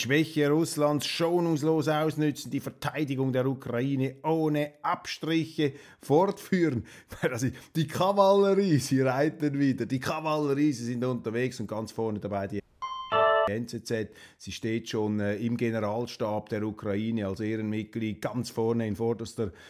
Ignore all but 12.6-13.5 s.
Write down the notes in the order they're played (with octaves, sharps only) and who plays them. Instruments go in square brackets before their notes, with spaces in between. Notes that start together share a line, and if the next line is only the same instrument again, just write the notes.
[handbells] C6
[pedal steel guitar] A4 D5 [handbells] E5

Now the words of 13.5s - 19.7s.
NZZ. Sie steht schon äh, im Generalstab der Ukraine als Ehrenmitglied ganz vorne in vorderster